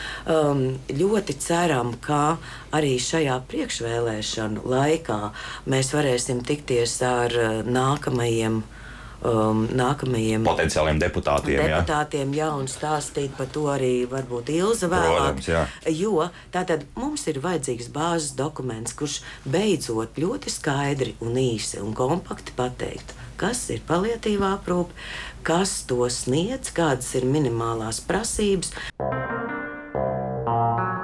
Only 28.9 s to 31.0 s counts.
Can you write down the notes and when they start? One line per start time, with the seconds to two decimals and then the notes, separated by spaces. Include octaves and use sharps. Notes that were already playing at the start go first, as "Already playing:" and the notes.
29.00 C2
29.12 C4
29.30 A#3
29.49 D4
29.95 C2
30.47 A#2
30.78 F#3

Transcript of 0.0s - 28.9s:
Um, ļoti ceram, ka arī šajā priekšvēlēšanu laikā mēs varēsim tikties ar uh, nākamajiem um, nākamajiem potenciāliem deputātiem. Deputātiem jā. jā, un stāstīt par to arī varbūt Ilza vēlāk. Protams, jā. jo tātad mums ir vajadzīgs bāzes dokuments, kurš beidzot ļoti skaidri un īsi un kompakti pateikt kas ir paliatīvā aprūpe, kas to sniedz, kādas ir minimālās prasības.